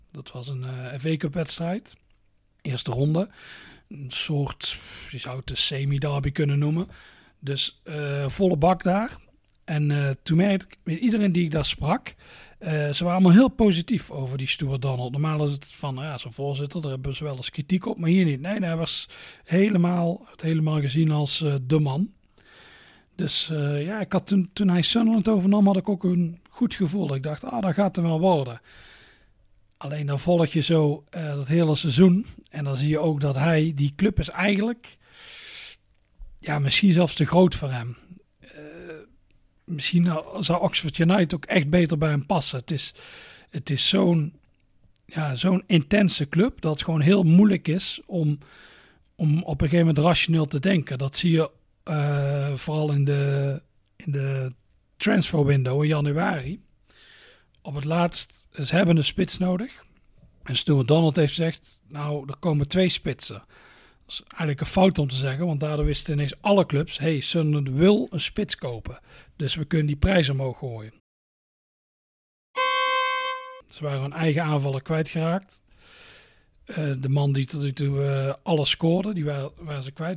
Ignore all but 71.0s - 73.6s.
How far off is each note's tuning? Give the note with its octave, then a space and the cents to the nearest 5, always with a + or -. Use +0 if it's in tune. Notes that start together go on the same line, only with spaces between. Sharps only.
C5 -15 C#6 +0